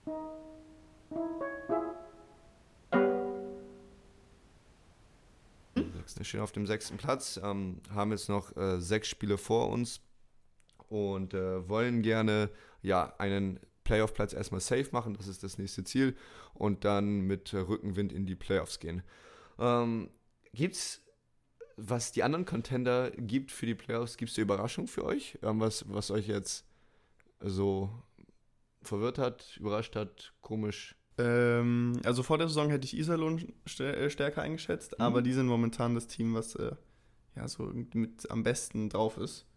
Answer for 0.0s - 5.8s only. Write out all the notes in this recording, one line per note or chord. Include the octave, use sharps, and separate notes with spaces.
D#4
D#4 E4
C#5
E4 F4 G#4 E5
G3 B3 B4 C#5 F5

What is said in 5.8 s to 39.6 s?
Wir stehen auf dem sechsten Platz, ähm, haben jetzt noch äh, sechs Spiele vor uns und äh, wollen gerne ja einen Playoff-Platz erstmal safe machen, das ist das nächste Ziel, und dann mit äh, Rückenwind in die Playoffs gehen. Ähm, gibt's, was die anderen Contender gibt für die Playoffs, gibt es eine Überraschung für euch? Irgendwas, was euch jetzt so verwirrt hat, überrascht hat, komisch? Ähm, also vor der Saison hätte ich Iserlohn äh, stärker eingeschätzt, Mhm. aber die sind momentan das Team, was äh, ja so mit am besten drauf ist.